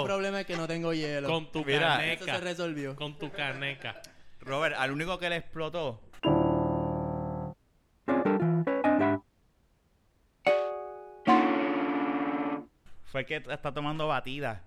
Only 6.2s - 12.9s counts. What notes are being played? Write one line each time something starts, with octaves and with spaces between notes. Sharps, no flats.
D#1 D4 E4 F7
C4 C#4 F4 G#4 C#5 D5
G3 D4 G4 A4 A#4
E3 F4
C#4 B4 C#5
C4 D4 D#5 G#5
G#2 D4 G4 E5 F#5 B5
F#4 G#4 D5 F#5
D3 A#3 C#4 D#4 F4 F#5 C6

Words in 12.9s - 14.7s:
fue el que está tomando batida.